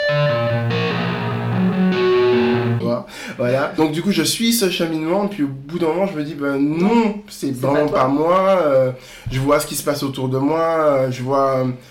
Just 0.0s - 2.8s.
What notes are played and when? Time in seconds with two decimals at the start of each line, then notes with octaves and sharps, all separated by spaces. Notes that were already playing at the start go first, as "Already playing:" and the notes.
Already playing: D5
0.09 D3
0.29 A#2
0.50 A#2
0.70 F3 A#4
0.90 A#2 G#4
1.11 A#2
1.31 A#2
1.52 F#3
1.72 F#3
1.92 A#2 F#4
2.12 A#2
2.33 A#3
2.54 A#2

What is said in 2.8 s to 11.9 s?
voir. Voilà. Donc, du coup, je suis ce cheminement, puis au bout d'un moment, je me dis, ben non, c'est vraiment pas moi. euh, je vois ce qui se passe autour de moi, euh, je vois